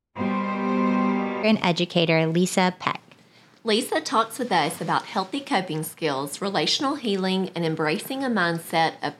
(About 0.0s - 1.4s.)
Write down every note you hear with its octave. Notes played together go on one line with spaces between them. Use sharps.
B2 G3 A#3 C5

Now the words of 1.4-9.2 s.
and educator Lisa Peck. Lisa talks with us about healthy coping skills, relational healing, and embracing a mindset of